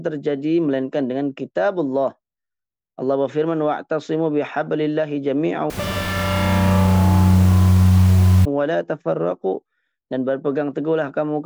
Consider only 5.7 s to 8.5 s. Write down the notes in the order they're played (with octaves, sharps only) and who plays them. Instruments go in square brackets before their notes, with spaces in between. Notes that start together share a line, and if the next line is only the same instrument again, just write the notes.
[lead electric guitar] F#2 D5